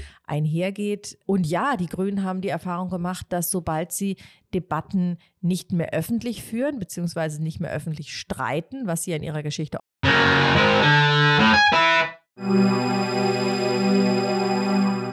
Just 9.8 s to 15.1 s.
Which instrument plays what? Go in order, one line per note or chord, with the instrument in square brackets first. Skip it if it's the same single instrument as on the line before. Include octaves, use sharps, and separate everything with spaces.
[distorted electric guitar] C#3 A#3
G#3 C4
D3
A2
G#5
B4 E5
[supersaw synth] B2 G3 D#7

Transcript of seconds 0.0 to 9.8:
einhergeht. Und ja, die Grünen haben die Erfahrung gemacht, dass sobald sie Debatten nicht mehr öffentlich führen, beziehungsweise nicht mehr öffentlich streiten, was sie in ihrer Geschichte